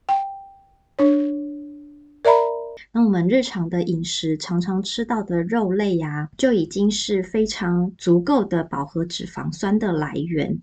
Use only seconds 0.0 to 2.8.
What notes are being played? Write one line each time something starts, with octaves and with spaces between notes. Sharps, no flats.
G5
D4 C#5
A#4 D5 E5 A#5 B5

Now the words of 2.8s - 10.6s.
那我们日常的饮食常常吃到的肉类呀，就已经是非常足够的饱和脂肪酸的来源。